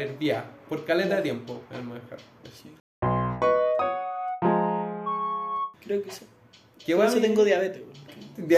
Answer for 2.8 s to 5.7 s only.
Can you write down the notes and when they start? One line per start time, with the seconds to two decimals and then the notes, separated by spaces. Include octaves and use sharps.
3.02 B1 C6
3.42 B4 D#5 C#6
3.79 C#5 F#5 D#6
4.42 F3 G#3 A#5
5.06 C#6